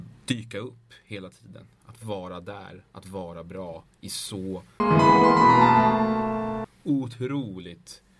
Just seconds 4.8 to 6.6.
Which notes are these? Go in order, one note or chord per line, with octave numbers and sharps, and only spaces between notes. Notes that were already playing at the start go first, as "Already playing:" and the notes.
Already playing: G#3 A#3 C6
E3
B5
B3
A#3 C6
B2 B5
A#5
A#3 A5
A3